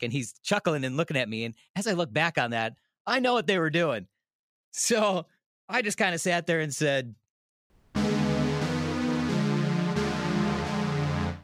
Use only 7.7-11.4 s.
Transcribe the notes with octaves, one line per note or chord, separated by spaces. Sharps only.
D#2 D3 G#3 B3
F2 D#3 B3
D3 F3 G#3
D#2 D3 F3 G#3
F2 D3 G#3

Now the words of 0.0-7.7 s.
And he's chuckling and looking at me. And as I look back on that, I know what they were doing. So I just kind of sat there and said,